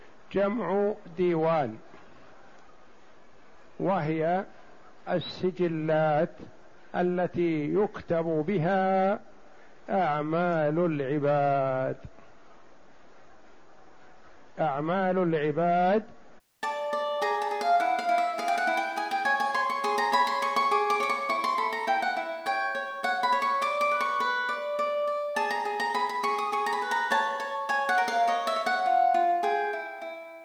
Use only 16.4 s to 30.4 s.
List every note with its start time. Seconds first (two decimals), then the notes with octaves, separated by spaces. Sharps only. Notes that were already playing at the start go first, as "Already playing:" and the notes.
16.63 D5 A5
16.93 D5
17.22 G#4 A#5
17.42 A5
17.51 G#4
17.61 F5
17.80 E4 F#5
17.99 F5
18.09 E4
18.18 E5
18.38 G#4 F5
18.48 G5
18.58 F#5
18.67 E4
18.77 G5
18.96 G#4 G#5
19.11 G5
19.25 C#5 G#5
19.40 G#5
19.54 C#5 C6
19.70 C#6
19.84 G#4 C6
19.98 A#5
20.12 C#5 B5
20.27 C6
20.42 G#4 C#6
20.56 C#6
20.71 G#4 D6
20.90 D6
21.00 C#5 D6
21.09 C#6
21.29 E4 C#6
21.44 C6
21.58 A4 B5
21.73 A#5
21.87 E4 G5
22.02 F#5
22.17 E4
22.46 C#5 G5
22.75 C#5
23.03 C#5 F#5
23.23 B5
23.32 C#5
23.42 C#6
23.62 D5 D6
23.81 D6
23.91 B4
24.01 C#6
24.20 B4
24.49 D5
24.79 D5
25.07 D5
25.36 G#4 A5
25.51 A#5
25.65 G#4
25.80 A#5
25.94 G#4 B5
26.09 B5
26.23 G#4 C#6
26.38 D#6
26.52 G#4 C#6
26.66 A#5
26.73 B5
26.82 B4
26.91 A#5
27.11 C#5 A5
27.40 C#5
27.69 C#5 G#5
27.89 F#5
27.98 A#4
28.08 F5
28.28 C#5 D#5
28.47 E5
28.56 C#5
28.66 F#5
28.86 F4
29.14 F4
29.43 G#4 G5
29.73 E4
30.02 E4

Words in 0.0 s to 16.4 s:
جمع ديوان وهي السجلات التي يكتب بها أعمال العباد. أعمال العباد